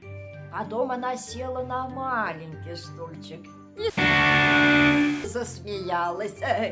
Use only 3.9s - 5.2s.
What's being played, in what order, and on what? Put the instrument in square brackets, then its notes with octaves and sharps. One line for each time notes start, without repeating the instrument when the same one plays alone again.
[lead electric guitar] D4 F#4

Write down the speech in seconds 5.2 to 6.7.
засмеялась.